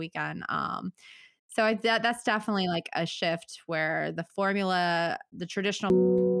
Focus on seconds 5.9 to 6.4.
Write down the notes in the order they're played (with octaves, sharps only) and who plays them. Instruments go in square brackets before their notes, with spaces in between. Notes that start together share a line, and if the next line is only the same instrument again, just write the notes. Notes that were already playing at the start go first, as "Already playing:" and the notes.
Already playing: [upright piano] F#3 B3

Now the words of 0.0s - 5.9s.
weekend um so I, that, that's definitely like a shift where the formula the traditional